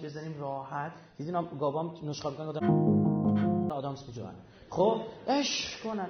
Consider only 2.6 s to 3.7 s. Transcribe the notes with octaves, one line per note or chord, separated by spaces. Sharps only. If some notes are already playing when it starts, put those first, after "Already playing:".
Already playing: G#2 F4
D#3
G#2
D#3
G#2
F3